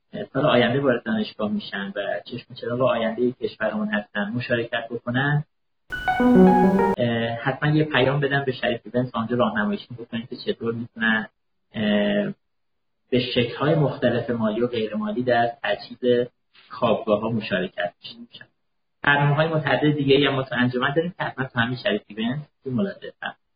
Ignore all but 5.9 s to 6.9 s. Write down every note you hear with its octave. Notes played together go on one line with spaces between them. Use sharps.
F#6
F#5
B3
F#3
G#5
G3
A#4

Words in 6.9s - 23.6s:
حتما یه پیام بدن به شریف بنس آنجا راهنماییشون بکنن که چطور می‌تونن به شکل های مختلف مالی و غیر مالی در تجهیز خوابگاه ها مشارکت میشن برنامه های متعدد دیگه هم ما داریم که حتما تو همین شریف تو ملاحظه